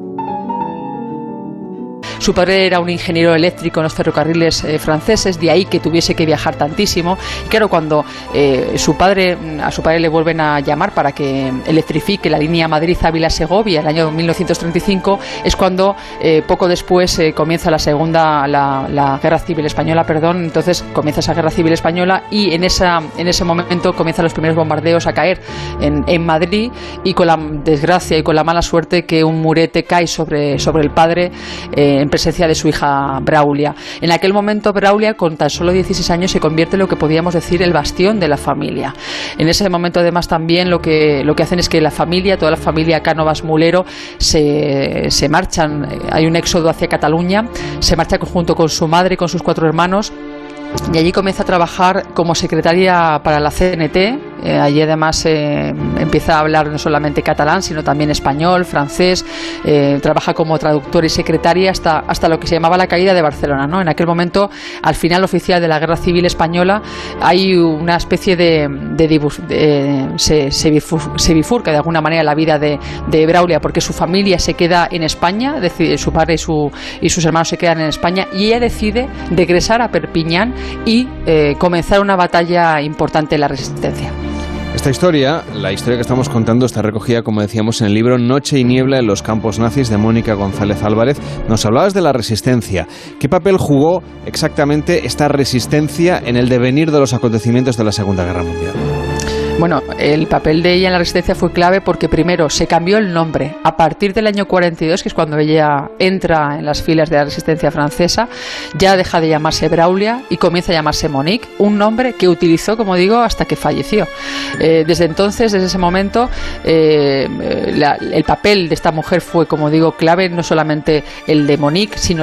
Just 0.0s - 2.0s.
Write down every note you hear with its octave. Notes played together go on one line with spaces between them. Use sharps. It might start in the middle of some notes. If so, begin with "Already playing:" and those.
Already playing: A#2 F#3 A3 C#4
C#3
A5
G3 G#5
B3 A#5
E3 A5
C#3
A#3
D#3
G3
D#3
F#3
B3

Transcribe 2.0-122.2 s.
Su padre era un ingeniero eléctrico en los ferrocarriles eh, franceses, de ahí que tuviese que viajar tantísimo. Claro, cuando eh, su padre, a su padre le vuelven a llamar para que electrifique la línea Madrid-Ávila-Segovia en el año 1935, es cuando poco después comienza la segunda, la guerra civil española, perdón, entonces comienza esa guerra civil española y en, esa, en ese momento comienzan los primeros bombardeos a caer en, en, Madrid y con la desgracia y con la mala suerte que un murete cae sobre, sobre el padre eh, en presencia de su hija Braulia. En aquel momento Braulia con tan solo 16 años se convierte en lo que podríamos decir el bastión de la familia. En ese momento además también lo que, lo que hacen es que la familia, toda la familia Cánovas Mulero se, se marchan, hay un éxodo hacia Cataluña, se marcha junto con su madre y con sus cuatro hermanos y allí comienza a trabajar como secretaria para la CNT, eh, allí además eh, empieza a hablar no solamente catalán, sino también español, francés, eh, trabaja como traductor y secretaria hasta, hasta lo que se llamaba la caída de Barcelona. ¿no? En aquel momento, al final oficial de la Guerra Civil Española, hay una especie de... de, se, bifurca de alguna manera la vida de, de, Braulia, porque su familia se queda en España, decide, su padre y, su, y sus hermanos se quedan en España, y ella decide regresar a Perpiñán y comenzar una batalla importante en la resistencia. Esta historia, la historia que estamos contando, está recogida, como decíamos, en el libro Noche y Niebla en los campos nazis de Mónica González Álvarez. Nos hablabas de la resistencia. ¿Qué papel jugó exactamente esta resistencia en el devenir de los acontecimientos de la Segunda Guerra Mundial? Bueno, el papel de ella en la resistencia fue clave porque primero se cambió el nombre. A partir del año 42, que es cuando ella entra en las filas de la resistencia francesa, ya deja de llamarse Braulia y comienza a llamarse Monique, un nombre que utilizó, como digo, hasta que falleció. Eh, desde entonces, desde ese momento, eh, el papel de esta mujer fue, como digo, clave, no solamente el de Monique, sino